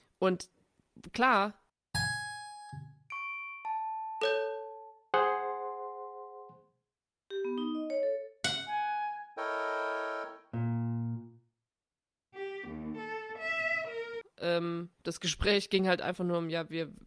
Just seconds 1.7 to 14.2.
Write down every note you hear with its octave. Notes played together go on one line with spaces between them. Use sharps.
G#5
C#6 D7
A5
A4 C#5 G6
G#4 C5 F#5 C6
G4
B3
D#4
D#5
C#5
A4
F#5
G#5
E4 A4 A#4 C#5 D#5 G5
A#2
G4
D#2
A4
E5
A#4